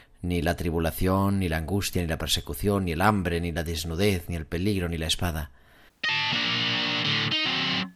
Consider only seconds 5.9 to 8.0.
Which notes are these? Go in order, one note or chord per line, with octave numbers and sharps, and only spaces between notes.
D#5 A5
A#3 D4
A2 D3
D#4
F#3 C4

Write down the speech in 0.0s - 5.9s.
Ni la tribulación, ni la angustia, ni la persecución, ni el hambre, ni la desnudez, ni el peligro, ni la espada.